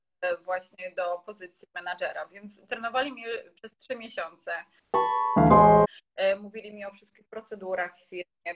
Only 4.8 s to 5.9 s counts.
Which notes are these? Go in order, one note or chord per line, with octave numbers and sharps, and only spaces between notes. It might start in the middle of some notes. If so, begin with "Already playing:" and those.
A5 B5 C#6
D2 E3 F5
A1 G#3 C5